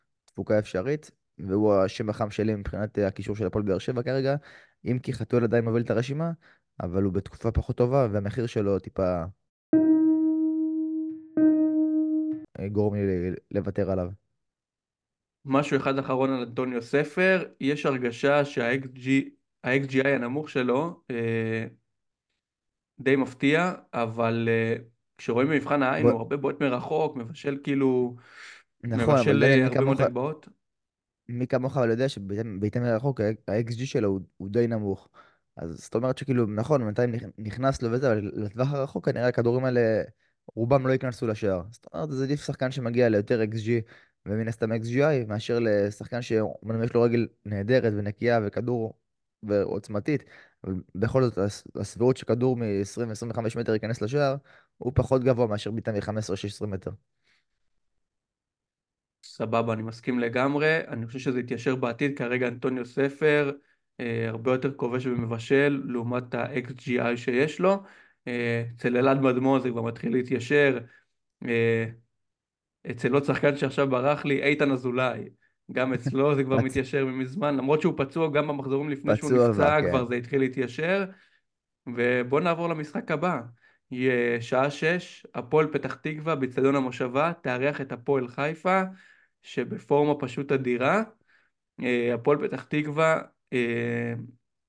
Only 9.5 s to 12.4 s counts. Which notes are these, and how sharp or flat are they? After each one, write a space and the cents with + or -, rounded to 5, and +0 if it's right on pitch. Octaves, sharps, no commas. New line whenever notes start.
D#4 +30
D#4 +5